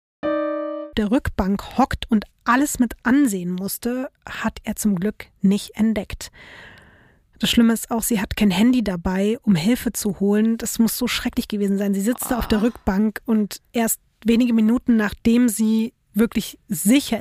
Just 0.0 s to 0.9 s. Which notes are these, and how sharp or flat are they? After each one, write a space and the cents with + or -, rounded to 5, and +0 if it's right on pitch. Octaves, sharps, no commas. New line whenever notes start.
D#4 +0 D5 +0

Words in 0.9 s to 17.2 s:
der Rückbank hockt und alles mit ansehen musste, hat er zum Glück nicht entdeckt. Das Schlimme ist auch, sie hat kein Handy dabei, um Hilfe zu holen. Das muss so schrecklich gewesen sein. Sie sitzt da auf der Rückbank und erst wenige Minuten nachdem sie wirklich sicher